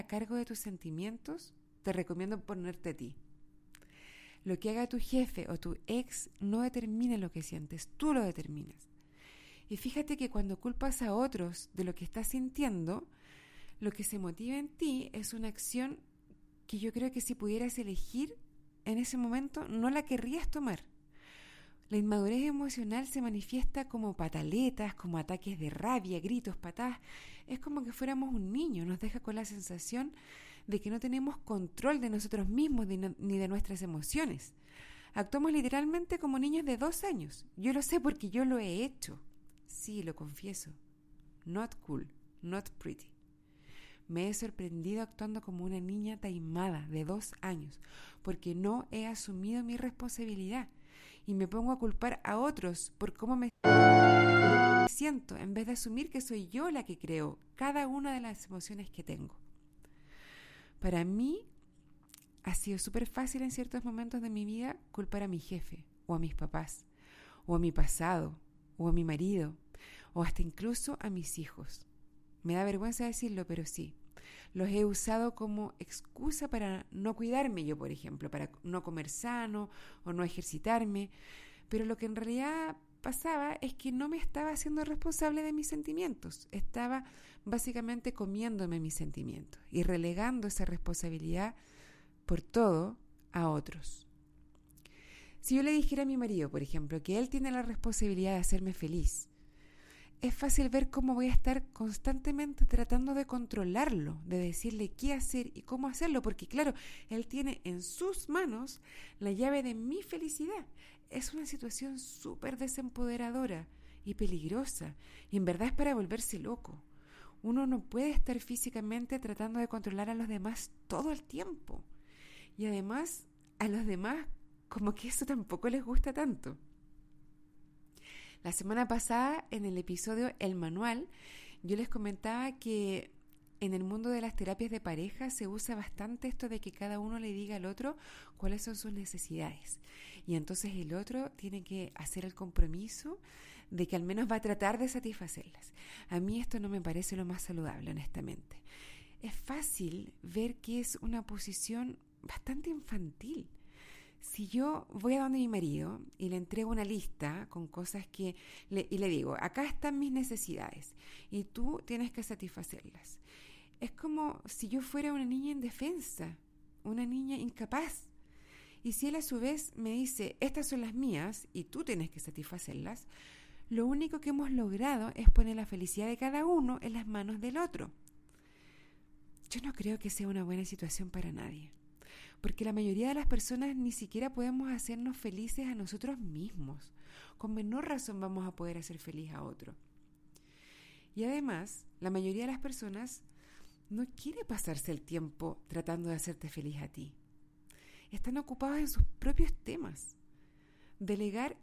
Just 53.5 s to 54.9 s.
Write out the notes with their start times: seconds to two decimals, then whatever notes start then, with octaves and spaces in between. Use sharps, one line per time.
53.64 A2 F3 A3 D4 F4 F#5
54.03 F5
54.42 F#3 B3 F4 G#4 F#5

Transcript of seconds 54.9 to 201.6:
siento en vez de asumir que soy yo la que creo cada una de las emociones que tengo. Para mí, ha sido súper fácil en ciertos momentos de mi vida culpar a mi jefe, o a mis papás, o a mi pasado, o a mi marido, o hasta incluso a mis hijos. Me da vergüenza decirlo, pero sí. Los he usado como excusa para no cuidarme yo, por ejemplo, para no comer sano o no ejercitarme. Pero lo que en realidad pasaba es que no me estaba haciendo responsable de mis sentimientos. Estaba básicamente comiéndome mis sentimientos y relegando esa responsabilidad por todo a otros. Si yo le dijera a mi marido, por ejemplo, que él tiene la responsabilidad de hacerme feliz, es fácil ver cómo voy a estar constantemente tratando de controlarlo, de decirle qué hacer y cómo hacerlo, porque claro, él tiene en sus manos la llave de mi felicidad. Es una situación súper desempoderadora y peligrosa, y en verdad es para volverse loco. Uno no puede estar físicamente tratando de controlar a los demás todo el tiempo. Y además, a los demás, como que eso tampoco les gusta tanto. La semana pasada, en el episodio El Manual, yo les comentaba que en el mundo de las terapias de pareja se usa bastante esto de que cada uno le diga al otro cuáles son sus necesidades. Y entonces el otro tiene que hacer el compromiso de que al menos va a tratar de satisfacerlas. A mí esto no me parece lo más saludable, honestamente. Es fácil ver que es una posición bastante infantil. Si yo voy a donde mi marido y le entrego una lista con cosas que le, y le digo, acá están mis necesidades y tú tienes que satisfacerlas. Es como si yo fuera una niña indefensa, una niña incapaz. Y si él a su vez me dice, estas son las mías y tú tienes que satisfacerlas, lo único que hemos logrado es poner la felicidad de cada uno en las manos del otro. Yo no creo que sea una buena situación para nadie, porque la mayoría de las personas ni siquiera podemos hacernos felices a nosotros mismos. Con menor razón vamos a poder hacer feliz a otro. Y además, la mayoría de las personas no quiere pasarse el tiempo tratando de hacerte feliz a ti. Están ocupados en sus propios temas. Delegar